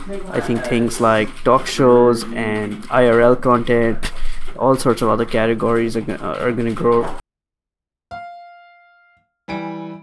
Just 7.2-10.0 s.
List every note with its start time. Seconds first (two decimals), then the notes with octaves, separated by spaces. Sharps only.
8.11 F5
9.48 E3 G3 G#5 D7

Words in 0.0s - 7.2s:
I think things like talk shows and IRL content all sorts of other categories are, are going to grow